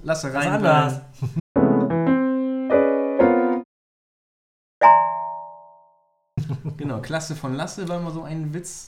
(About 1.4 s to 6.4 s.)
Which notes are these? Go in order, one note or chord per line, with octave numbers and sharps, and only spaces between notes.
C3 E3 G#3 A3 B3 C#4
E3
C4
C#4 G#4 B4 D5 D#5
B3 C4 F4 A#4 C5 C#5
D5 E5 G#5 A#5 C6